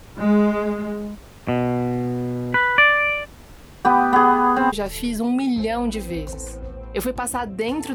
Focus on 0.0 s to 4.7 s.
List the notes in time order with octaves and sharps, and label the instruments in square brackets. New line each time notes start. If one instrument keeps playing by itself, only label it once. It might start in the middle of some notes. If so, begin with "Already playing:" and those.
[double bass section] G#3
[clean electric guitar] B2
B4
D5
[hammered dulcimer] B3 G4
B3 G#4
C4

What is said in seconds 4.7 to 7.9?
já fiz um milhão de vezes. Eu fui passar dentro